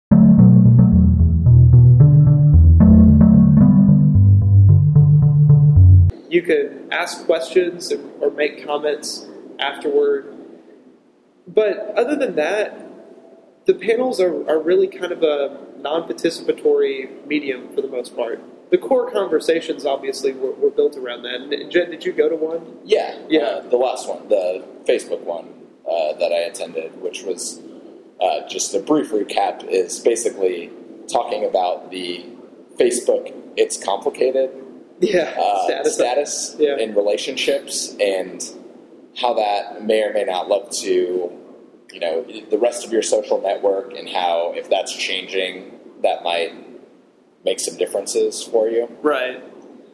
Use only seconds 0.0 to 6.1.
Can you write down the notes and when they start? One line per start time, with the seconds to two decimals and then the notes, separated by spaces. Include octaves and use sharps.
0.11 D3 F#3 A3
0.38 B2 F#3 A3
0.65 B2
0.78 F#3 A3
0.92 E2
1.19 E2
1.46 B2
1.73 B2
2.00 D3
2.27 D3
2.53 E2
2.80 E2 F#3 A3
3.07 D3
3.21 F#3 A3
3.34 D3
3.57 A3
3.60 D3 G3 B3
3.88 D3
4.15 G2
4.42 G2
4.69 D3
4.96 D3
5.22 D3
5.49 D3
5.76 F#2